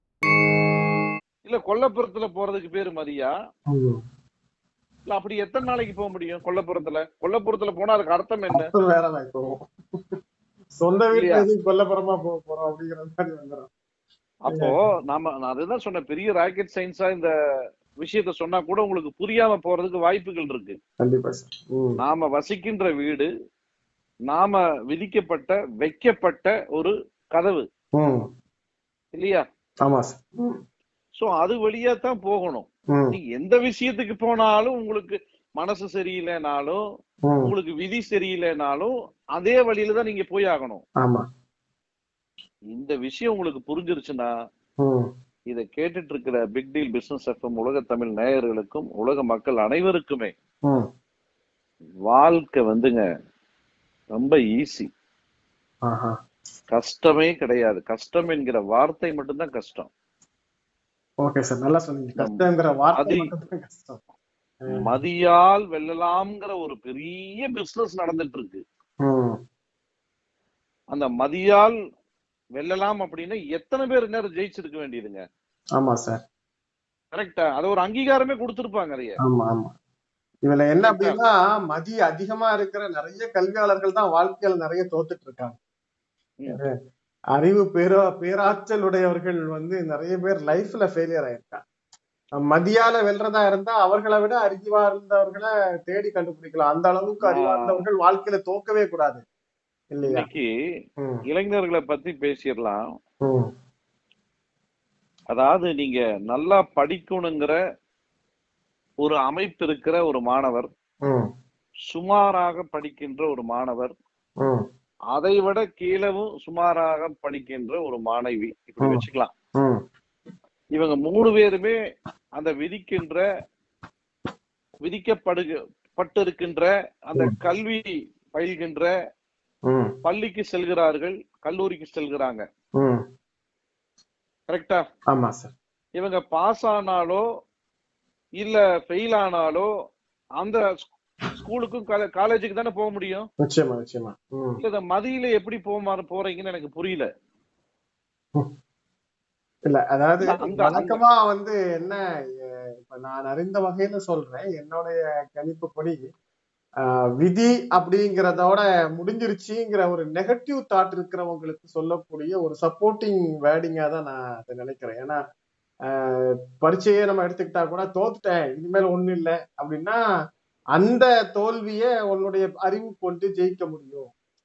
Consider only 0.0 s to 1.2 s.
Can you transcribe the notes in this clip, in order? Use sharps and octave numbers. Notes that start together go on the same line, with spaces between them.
G#2 D#3 C#6 C7 C#7 E7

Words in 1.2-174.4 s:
இல்ல கொல்லப்புறத்துல போறதுக்கு பேரு மதியா. இல்ல அப்படி எத்தனை நாளைக்கு போக முடியும் கொல்லப்புறத்துல? கொல்லப்புறத்துல போனா அதுக்கு அர்த்தம் என்ன? வேற சொந்த வீட்டுல கொல்லப்புறமா போக போறோம் அப்படிங்கிற மாதிரி வந்துடும் அப்போ நாம நான் அதுதான் சொன்னேன் பெரிய ராக்கெட் சயின்ஸா இந்த விஷயத்த சொன்னா கூட உங்களுக்கு புரியாம போறதுக்கு வாய்ப்புகள் இருக்கு. நாம வசிக்கின்ற வீடு நாம விதிக்கப்பட்ட வைக்கப்பட்ட ஒரு கதவு. இல்லையா? ஆமா சார் சோ அது வழியா தான் போகணும். நீங்க எந்த விஷயத்துக்கு போனாலும் உங்களுக்கு மனசு சரியில்லைனாலும் உங்களுக்கு விதி சரியில்லைனாலும் அதே வழியில தான் நீங்க போய் ஆகணும். இந்த விஷயம் உங்களுக்கு புரிஞ்சிருச்சுன்னா இதை கேட்டுட்டு இருக்கிற பிக் டீல் பிசினஸ் எஃப்எம் உலக தமிழ் நேயர்களுக்கும் உலக மக்கள் அனைவருக்குமே வாழ்க்கை வந்துங்க ரொம்ப ஈஸி. கஷ்டமே கிடையாது. கஷ்டம் என்கிற வார்த்தை மட்டும்தான் கஷ்டம். ஓகே சார் நல்லா சொன்னீங்க. கஷ்டங்கிற வார்த்தை அது- மட்டும்தான் கஷ்டம். மதியால் வெல்லலாம்ங்கிற ஒரு பெரிய பிசினஸ் நடந்துட்டு இருக்கு ம், அந்த மதியால் வெல்லலாம் அப்படின்னா எத்தனை பேர் நேரம் ஜெயிச்சிருக்க வேண்டியதுங்க? ஆமா சார் கரெக்டா அது ஒரு அங்கீகாரமே கொடுத்திருப்பாங்க ஆமா ஆமா. இதுல என்ன அப்படின்னா மதி அதிகமா இருக்கிற நிறைய கல்வியாளர்கள் தான் வாழ்க்கையில நிறைய தோத்துட்டு இருக்காங்க. அறிவு பேரா பேராற்றல் உடையவர்கள் வந்து நிறைய பேர் லைஃப்ல ஃபெயிலியர் ஆயிருக்காங்க மதியால வெல்றதா இருந்தா அவர்களை விட அறிவார்ந்தவர்களை தேடி கண்டுபிடிக்கலாம். அந்த அளவுக்கு அறிவார்ந்தவர்கள் வாழ்க்கையில தோக்கவே கூடாது. இன்னைக்கு இளைஞர்களை பத்தி பேசிடலாம். அதாவது நீங்க நல்லா படிக்கணுங்கிற ஒரு அமைப்பு இருக்கிற ஒரு மாணவர் சுமாராக படிக்கின்ற ஒரு மாணவர் அதை விட கீழவும் சுமாராக படிக்கின்ற ஒரு மாணவி. இப்படி. வச்சுக்கலாம். இவங்க மூணு பேருமே அந்த விதிக்கின்ற விதிக்கப்படுக பட்டிருக்கின்ற அந்த கல்வி பயில்கின்ற பள்ளிக்கு செல்கிறார்கள் கல்லூரிக்கு செல்கிறாங்க. கரெக்டா? ஆமா சார். இவங்க பாஸ் ஆனாலோ இல்ல ஃபெயில் ஆனாலோ அந்த ஸ்கூலுக்கும் காலேஜுக்கு தானே போக முடியும்? நிச்சயமா நிச்சயமா. இல்ல மதியில எப்படி போக போறீங்கன்னு எனக்கு புரியல. இல்ல அதாவது வழக்கமா வந்து என்ன இப்ப நான் அறிந்த வகையில சொல்றேன். என்னுடைய கணிப்புப்படி விதி அப்படிங்கிறதோட முடிஞ்சிருச்சுங்கிற ஒரு நெகட்டிவ் தாட் இருக்கிறவங்களுக்கு சொல்லக்கூடிய ஒரு சப்போர்ட்டிங் வேர்டிங்கா தான் நான் அதை நினைக்கிறேன். ஏன்னா பரீட்சையே நம்ம எடுத்துக்கிட்டா கூட தோத்துட்டேன் இனிமேல் ஒண்ணும் இல்லை அப்படின்னா அந்த தோல்வியை உன்னுடைய அறிவு கொண்டு ஜெயிக்க முடியும்.